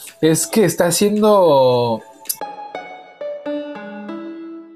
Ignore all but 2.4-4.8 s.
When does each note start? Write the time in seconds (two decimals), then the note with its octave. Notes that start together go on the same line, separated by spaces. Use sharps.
2.41 G#5
2.75 F#5
3.21 D5
3.46 D4
3.75 G#3
4.09 E4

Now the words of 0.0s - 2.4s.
es que está haciendo